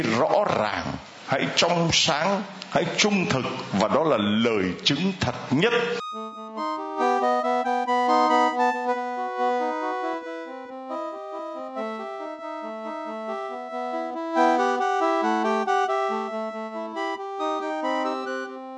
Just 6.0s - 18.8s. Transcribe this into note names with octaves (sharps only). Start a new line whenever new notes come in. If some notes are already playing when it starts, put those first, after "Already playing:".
Already playing: D#6
A3
A3
D#4 C6
G4
B3 G5
B3 D#5
B3 E5
B3 G5
B3 B5
D#4 C6
B3 B5
B3
A5
B3
B4
B3
F#4
B3
D#4
F#4
E4
E4
C4
C4
E4 D#5
G4
E4
C4
A3 E5
G4
D#4
D#4
A3
D#4
A3
G4
B3
B3
E4
E4
B3 G5
G4 F#5
G4 F#5
E4 E5
A3 F#5
G4 G5
G4 F#5
G4 E5
A3
A3
A3
E4
G4 B5
G4
D#4 D#6
D#4 G5
C4 B5
G4 E6
C4 F#6
C4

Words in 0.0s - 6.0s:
rõ ràng, hãy trong sáng hãy trung thực, và đó là lời chứng thật nhất.